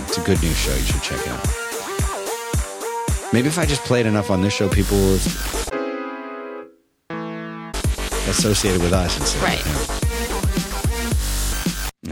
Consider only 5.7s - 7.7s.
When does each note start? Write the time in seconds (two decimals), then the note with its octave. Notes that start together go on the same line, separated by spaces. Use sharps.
5.71 C4 C#4 E4 G#4 B4 C5
7.10 E3 A3